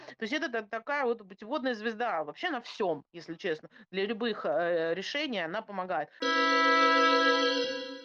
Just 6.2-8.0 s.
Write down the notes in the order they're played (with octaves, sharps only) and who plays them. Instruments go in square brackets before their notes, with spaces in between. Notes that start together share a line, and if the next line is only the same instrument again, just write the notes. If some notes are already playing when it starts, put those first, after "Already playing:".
[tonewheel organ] C#4 B4 C5 [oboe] E4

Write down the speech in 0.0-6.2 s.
То есть это та- такая вот путеводная звезда вообще на всем, если честно. Для любых э, решений она помогает.